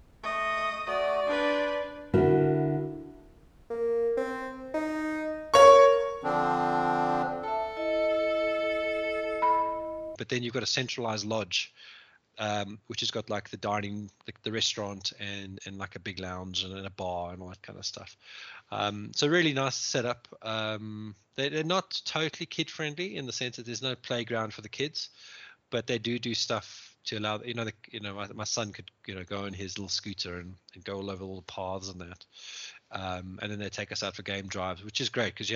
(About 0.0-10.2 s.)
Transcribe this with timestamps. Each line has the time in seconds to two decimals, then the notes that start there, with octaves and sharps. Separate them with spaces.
0.24 A3 D#5 C#6
0.87 A3 F#4 D5 D#6
1.27 D4 B4 C5
2.14 D3 E4 F#4 A#4
3.70 A#3
4.17 C4
4.74 D#4
5.54 A#4 C#5 C#6
6.24 D3 F3 C4 D4
7.44 A4 E5 A5
7.77 E4 D#5
9.42 B5